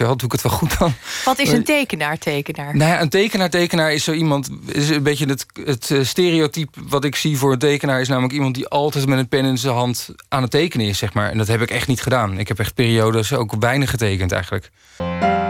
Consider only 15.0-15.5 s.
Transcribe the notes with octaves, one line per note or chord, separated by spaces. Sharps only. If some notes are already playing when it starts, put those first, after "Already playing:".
Already playing: F2 C5
G3 F5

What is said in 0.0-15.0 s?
je wat, doe ik het wel goed dan? Wat is een tekenaar-tekenaar? Nou ja, een tekenaar-tekenaar is zo iemand, is een beetje het, het eh, stereotype wat ik zie voor een tekenaar, is namelijk iemand die altijd met een pen in zijn hand aan het tekenen is, zeg maar. En dat heb ik echt niet gedaan. Ik heb echt periodes ook weinig getekend eigenlijk.